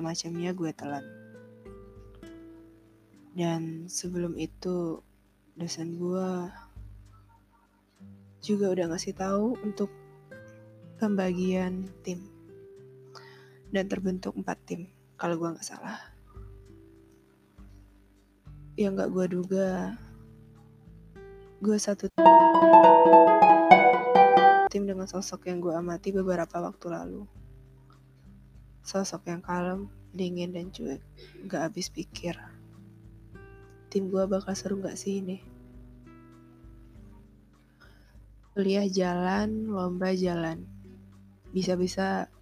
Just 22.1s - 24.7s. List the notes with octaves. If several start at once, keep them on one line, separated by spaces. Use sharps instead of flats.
E4
A#5
E4
B5
E4
A5
B4 A#5
E4
A5
G#4
G#5
E4
B4 F#5
B4
G4 G5
G4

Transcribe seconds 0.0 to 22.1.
macamnya gue telan. Dan sebelum itu dosen gue juga udah ngasih tahu untuk pembagian tim. Dan terbentuk empat tim kalau gue nggak salah. Yang nggak gue duga gue satu